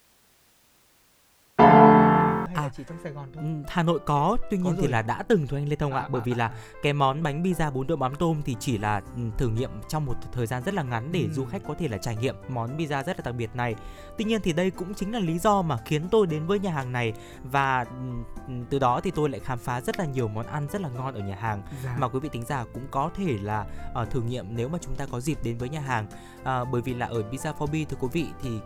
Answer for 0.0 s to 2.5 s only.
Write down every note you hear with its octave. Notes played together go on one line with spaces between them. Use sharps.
F1 D3 A3 A4 F5 B5